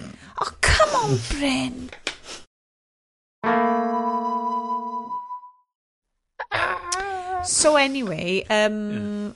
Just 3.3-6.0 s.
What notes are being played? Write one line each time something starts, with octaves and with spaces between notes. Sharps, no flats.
A3 A#3 B5